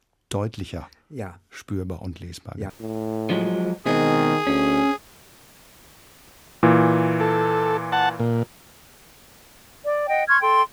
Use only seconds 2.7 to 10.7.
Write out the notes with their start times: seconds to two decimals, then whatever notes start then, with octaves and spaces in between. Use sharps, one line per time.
2.80 A2
3.30 F3 F#3 G#3
3.86 B2 D#3 G#3 C4 G#4
4.47 D2 C#4
6.63 A#2 E3
7.20 A4
7.92 F#5 A5
8.20 A#2
9.84 D5
10.08 D#5 F#5 G5
10.28 C6 C#6 F6 G#6
10.41 A4 G5 C6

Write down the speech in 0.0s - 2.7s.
deutlicher ja. spürbar und lesbar ja.